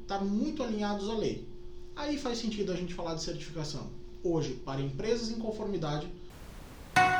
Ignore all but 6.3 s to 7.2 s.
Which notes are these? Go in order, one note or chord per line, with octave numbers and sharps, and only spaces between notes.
F#4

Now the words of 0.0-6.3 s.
estar muito alinhados à lei. Aí faz sentido a gente falar de certificação. Hoje, para empresas em conformidade,